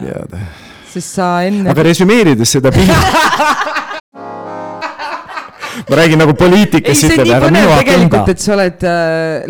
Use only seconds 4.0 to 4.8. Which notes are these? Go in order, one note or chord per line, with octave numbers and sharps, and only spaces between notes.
G#2 F3 G#3 A#3 C#4
C4 D#4